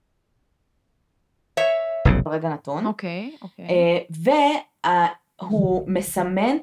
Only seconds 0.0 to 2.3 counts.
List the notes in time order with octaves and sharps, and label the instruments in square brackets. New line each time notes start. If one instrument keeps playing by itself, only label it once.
[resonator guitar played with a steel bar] C#5 E5
[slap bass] F1 B1 C#3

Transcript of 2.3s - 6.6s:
רגע נתון, אוקיי, אוקיי. אה, והוא מסמן